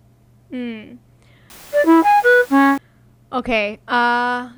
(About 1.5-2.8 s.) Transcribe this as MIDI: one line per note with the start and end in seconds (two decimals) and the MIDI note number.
1.73 1.84 74
1.85 2.02 64
2.03 2.19 80
2.23 2.40 71
2.50 2.69 61